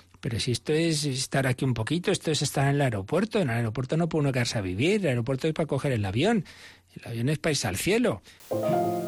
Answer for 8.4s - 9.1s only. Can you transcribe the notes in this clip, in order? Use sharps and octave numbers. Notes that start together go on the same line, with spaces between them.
A2 C5
D#5
F3 F5
A2